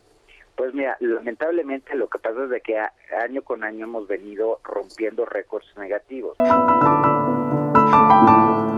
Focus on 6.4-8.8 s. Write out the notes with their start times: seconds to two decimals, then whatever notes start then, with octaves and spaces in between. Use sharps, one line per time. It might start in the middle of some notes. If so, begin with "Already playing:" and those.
Already playing: B3 E5
6.50 B5 E6
6.57 B3
6.68 B5 E6
6.81 D3 E6
6.85 A5 D6
7.04 D3 B5 E6
7.28 B3
7.52 D3
7.74 A3 B5 E6
7.93 A5 D6
7.99 A3
8.10 G5 B5
8.22 A2
8.27 A5 D6
8.46 A3